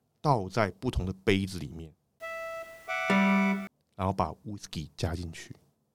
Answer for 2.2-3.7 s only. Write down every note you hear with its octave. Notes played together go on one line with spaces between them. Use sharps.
E5
E5 F#5 D6
G3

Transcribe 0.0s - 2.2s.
倒在不同的杯子里面，